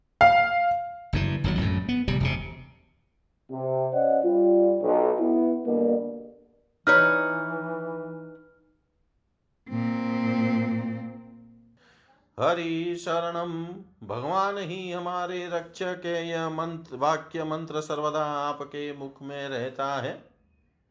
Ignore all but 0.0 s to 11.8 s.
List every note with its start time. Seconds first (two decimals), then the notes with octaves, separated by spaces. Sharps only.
0.21 F5
1.13 F#1 G2 E3
1.44 G1 D#2 D3 F#3
1.57 G#1 F#2 A2
1.89 B3
2.08 D1 C3 G3
2.20 E1 C3
3.51 C3
3.94 C#4 C5 D5 D#5 F#5
4.24 G3 F4
4.82 B1
5.20 B3 E4
5.66 B2 D3 G3 A#3
6.87 E3 D#4 B4 C#5 F6
9.70 A#2 C4